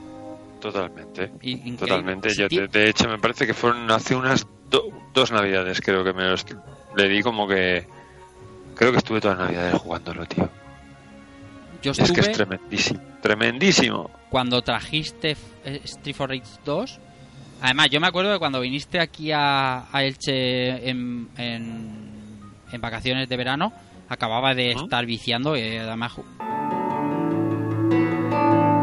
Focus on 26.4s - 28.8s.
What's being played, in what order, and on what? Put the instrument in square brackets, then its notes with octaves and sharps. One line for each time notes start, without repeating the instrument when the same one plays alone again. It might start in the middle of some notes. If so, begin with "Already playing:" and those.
Already playing: [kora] F#3 A3 B3
D3
F#3
D3
E3
A2
A2
A2
E3 B3
A2
A2 D4
E3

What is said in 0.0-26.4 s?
Totalmente. Increíble. Totalmente. Yo, de, de hecho, me parece que fueron hace unas do- dos navidades, creo que me los le di como que. Creo que estuve todas las navidades jugándolo, tío. Yo Es que es tremendísimo. Tremendísimo. cuando trajiste eh, Street for Rage 2. Además, yo me acuerdo de cuando viniste aquí a, a Elche en, en, en vacaciones de verano, acababa de ¿Ah? estar viciando y además ju-